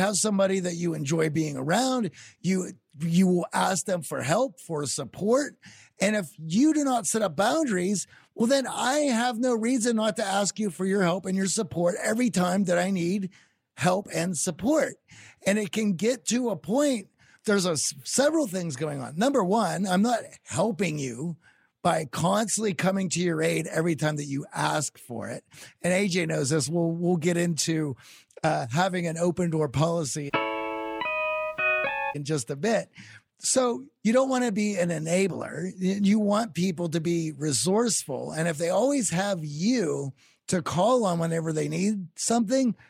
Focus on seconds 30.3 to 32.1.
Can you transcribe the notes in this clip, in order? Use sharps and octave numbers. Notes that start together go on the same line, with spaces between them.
E4 A4 C#5
D#5 B5
F#4 D#5
C#5 G#5 A5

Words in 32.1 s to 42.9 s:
in just a bit. So you don't want to be an enabler. You want people to be resourceful. And if they always have you to call on whenever they need something,